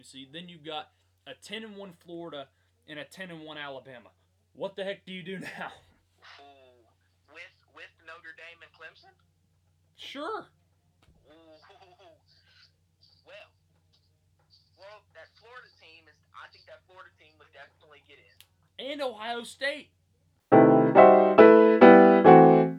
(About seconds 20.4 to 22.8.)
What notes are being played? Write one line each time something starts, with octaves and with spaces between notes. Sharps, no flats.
C3 D#3 A3 E4 B4
G3 D#4 F#4 C5 E5
A3 E4 B4 E5
G3 B3 E4 B4
E3 A3 C4 F#4